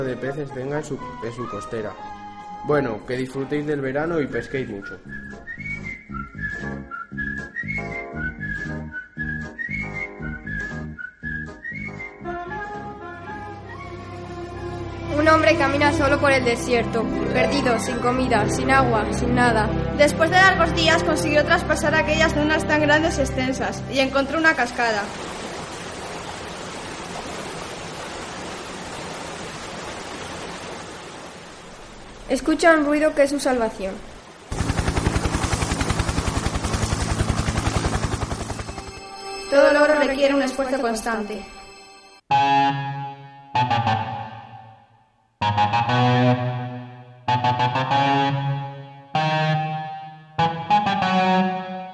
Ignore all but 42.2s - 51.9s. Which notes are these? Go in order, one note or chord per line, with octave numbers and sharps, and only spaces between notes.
C#3
B2
A#2
A2
G#2
G#2
A#2
B2
B2
B2
B2
C3
C#3
D#3
E3
G#3
G3
F#3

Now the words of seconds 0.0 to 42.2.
de peces tenga en su, en su costera. Bueno, que disfrutéis del verano y pesquéis mucho. Hombre camina solo por el desierto, perdido, sin comida, sin agua, sin nada. Después de largos días consiguió traspasar aquellas dunas tan grandes y extensas y encontró una cascada. Escucha un ruido que es su salvación. Todo logro requiere un esfuerzo constante.